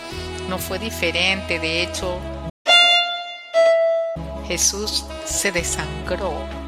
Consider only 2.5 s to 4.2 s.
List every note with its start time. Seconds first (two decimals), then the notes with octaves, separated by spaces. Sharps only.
2.67 F5
3.54 E5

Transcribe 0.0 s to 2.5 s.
no fue diferente. De hecho,